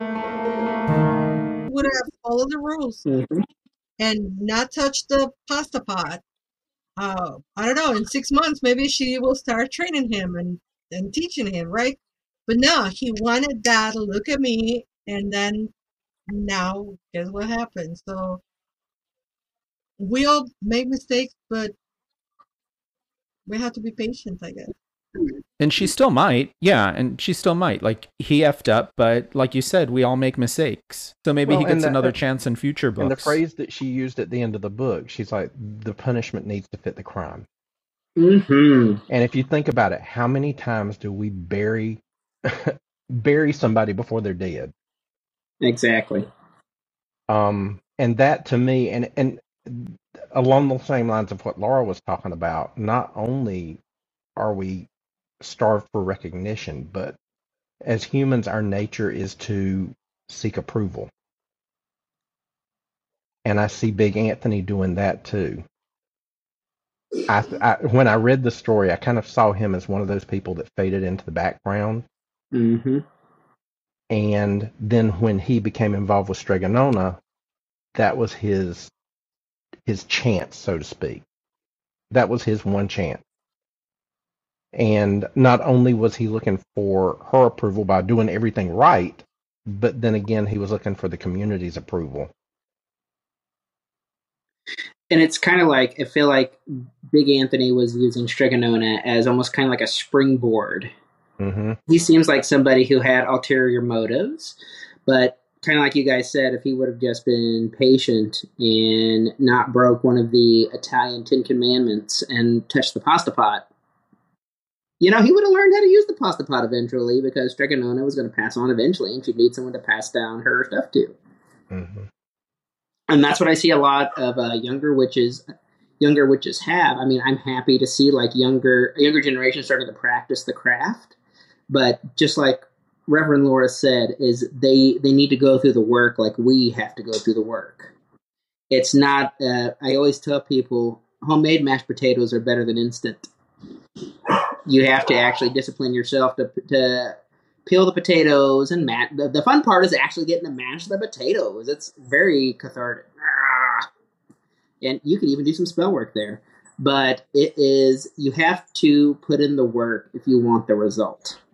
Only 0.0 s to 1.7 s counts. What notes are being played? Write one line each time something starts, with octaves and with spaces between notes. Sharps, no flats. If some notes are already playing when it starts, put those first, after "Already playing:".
Already playing: A3 A#3
A3
A#3
A#3
A#3
A3
D#3